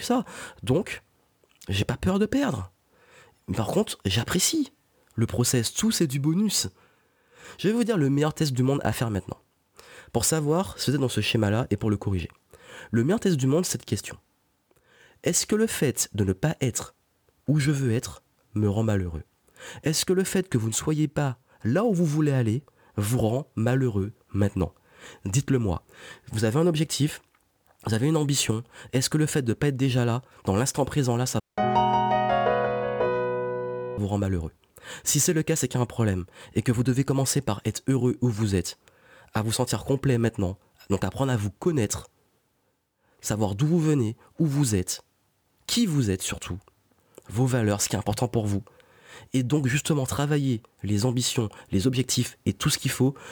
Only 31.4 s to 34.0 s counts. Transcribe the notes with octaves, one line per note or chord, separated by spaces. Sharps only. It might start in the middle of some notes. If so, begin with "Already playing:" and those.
B2 G#3 D#5 F#5
F#5 A#5
F#5 A#5
D#5 F#5
C#5 F5
B4 D#5
B4
C#5
B2 F#3 B4 D#5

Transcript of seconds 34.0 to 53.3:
vous rend malheureux? Si c'est le cas, c'est qu'il y a un problème et que vous devez commencer par être heureux où vous êtes, à vous sentir complet maintenant, donc apprendre à vous connaître, savoir d'où vous venez, où vous êtes, qui vous êtes surtout, vos valeurs, ce qui est important pour vous, et donc justement travailler les ambitions, les objectifs et tout ce qu'il faut